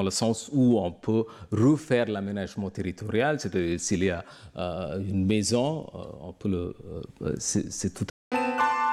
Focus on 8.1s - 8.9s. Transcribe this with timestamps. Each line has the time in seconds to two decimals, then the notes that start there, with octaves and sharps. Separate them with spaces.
8.32 B3 C4 A5 E7
8.58 A5 C6 D6 F#6